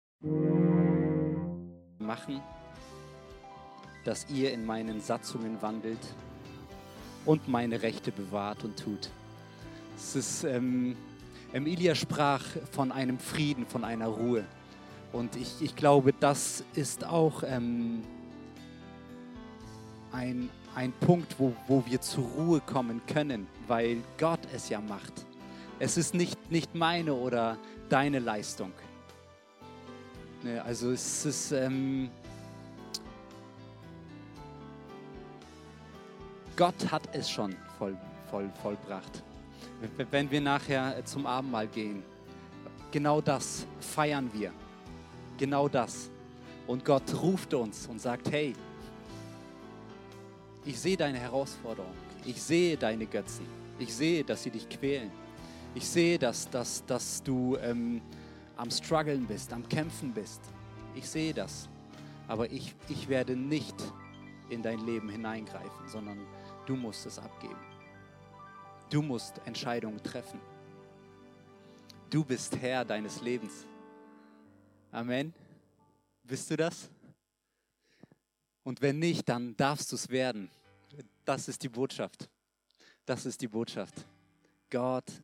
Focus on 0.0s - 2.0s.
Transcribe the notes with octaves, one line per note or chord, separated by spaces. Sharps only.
F2 D#3